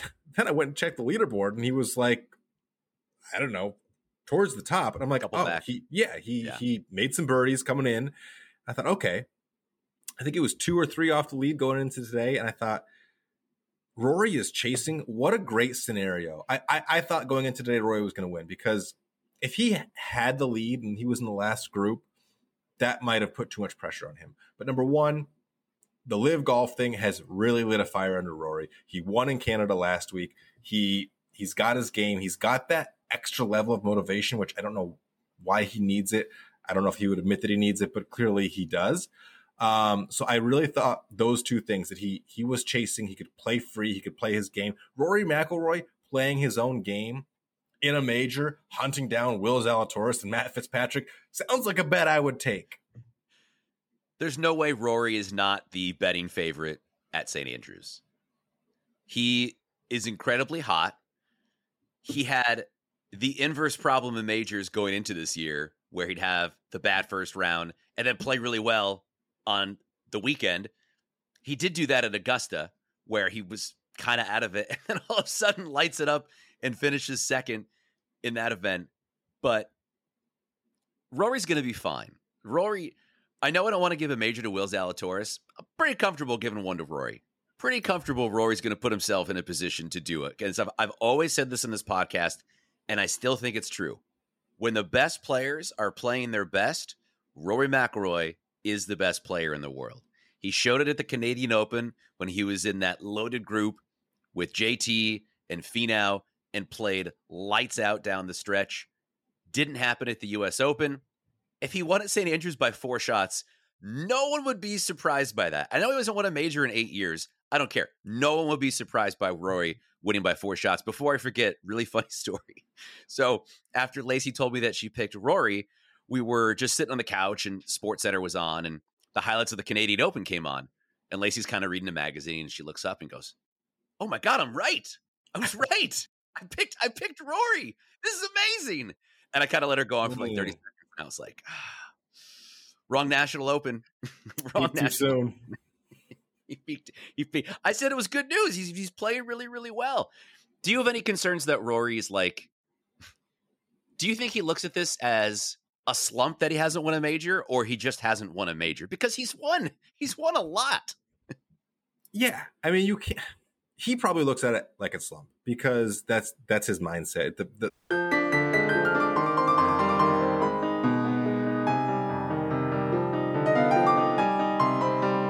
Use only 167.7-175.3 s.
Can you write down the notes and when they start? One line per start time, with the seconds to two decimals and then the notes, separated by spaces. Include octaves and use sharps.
167.90 F3 G6
168.11 D4 B6
168.32 D3 B6
168.53 G#3 B6
168.69 G6
168.75 F3
168.85 F6
168.95 D4
169.00 D6
169.16 D#3 C6
169.26 D6
169.37 C4 C6
169.47 D6
169.58 F2 C6
169.69 D6
169.79 G3 C6
169.89 D6
169.99 D#3 C6
170.21 C4
170.41 G#3 B5
170.62 D#4
170.83 B2
171.05 B3
171.25 G#3
171.46 D#4
171.67 C3 G#5
171.88 G3
172.09 F2
172.30 D#3
172.50 C3
172.72 G3
172.92 F3
173.13 D#4
173.34 D3
173.46 D#5
173.55 B3 F5
173.71 G5
173.76 F3
173.87 D6
173.97 D#4
174.18 G3 G#5
174.39 D#4
174.60 C3 C6
174.81 C4 B5
175.02 G3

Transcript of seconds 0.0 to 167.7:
then I went and checked the leaderboard and he was like, I don't know, towards the top. And I'm like, oh, back. he, yeah, he, yeah. he made some birdies coming in. I thought, okay. I think it was two or three off the lead going into today. And I thought, Rory is chasing. What a great scenario. I, I, I thought going into today, Rory was going to win because if he had the lead and he was in the last group, that might have put too much pressure on him. But number one, the LIV golf thing has really lit a fire under Rory. He won in Canada last week. He he's got his game. He's got that extra level of motivation, which I don't know why he needs it. I don't know if he would admit that he needs it, but clearly he does. Um, so I really thought those two things that he he was chasing, he could play free, he could play his game. Rory McIlroy playing his own game in a major, hunting down Will Zalatoris and Matt Fitzpatrick sounds like a bet I would take. There's no way Rory is not the betting favorite at St. Andrews. He is incredibly hot. He had the inverse problem in majors going into this year, where he'd have the bad first round and then play really well on the weekend. He did do that at Augusta, where he was kind of out of it, and then all of a sudden lights it up and finishes second in that event. But Rory's going to be fine. Rory, I know I don't want to give a major to Will Zalatoris. I'm pretty comfortable giving one to Rory. Pretty comfortable Rory's going to put himself in a position to do it. Because I've, I've always said this in this podcast, and I still think it's true. When the best players are playing their best, Rory McIlroy is the best player in the world. He showed it at the Canadian Open when he was in that loaded group with JT and Finau and played lights out down the stretch. Didn't happen at the US Open. If he won at St. Andrews by four shots, no one would be surprised by that. I know he hasn't won a major in eight years. I don't care. No one would be surprised by Rory winning by four shots. Before I forget, really funny story. So after Lacey told me that she picked Rory, we were just sitting on the couch and SportsCenter was on and the highlights of the Canadian Open came on. And Lacey's kind of reading a magazine and she looks up and goes, Oh my God, I'm right. I was right. I picked I picked Rory. This is amazing. And I kind of let her go on for like 30 seconds. And I was like, ah, wrong national open. wrong Too soon. he peaked, he peaked. I said it was good news. He's he's playing really, really well. Do you have any concerns that Rory is like do you think he looks at this as a slump that he hasn't won a major or he just hasn't won a major? Because he's won. He's won a lot. Yeah. I mean, you can't he probably looks at it like a slump because that's that's his mindset, the, the,